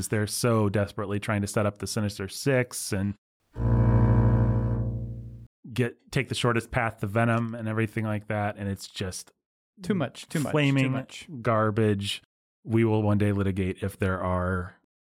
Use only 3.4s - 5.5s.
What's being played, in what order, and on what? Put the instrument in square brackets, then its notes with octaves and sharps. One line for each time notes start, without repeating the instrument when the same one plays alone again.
[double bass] A#1 G#2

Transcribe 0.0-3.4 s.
Is they're so desperately trying to set up the Sinister Six and